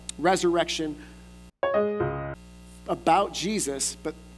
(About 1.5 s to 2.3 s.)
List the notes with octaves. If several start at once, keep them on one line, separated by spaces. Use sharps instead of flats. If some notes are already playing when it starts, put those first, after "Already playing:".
C#5
G#3 D#5
C#2